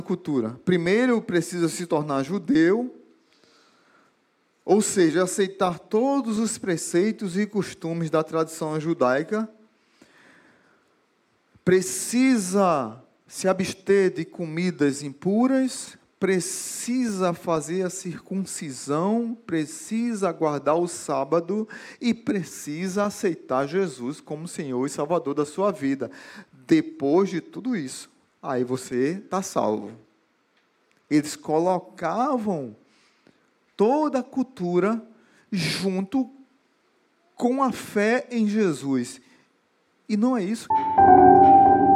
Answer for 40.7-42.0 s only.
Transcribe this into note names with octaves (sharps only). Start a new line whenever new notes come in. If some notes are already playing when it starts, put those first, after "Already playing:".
Already playing: A5
G5
F#5
G5
G5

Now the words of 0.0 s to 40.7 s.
cultura. Primeiro precisa se tornar judeu, ou seja, aceitar todos os preceitos e costumes da tradição judaica. Precisa se abster de comidas impuras, precisa fazer a circuncisão, precisa guardar o sábado e precisa aceitar Jesus como Senhor e Salvador da sua vida. Depois de tudo isso, aí você está salvo. Eles colocavam toda a cultura junto com a fé em Jesus. E não é isso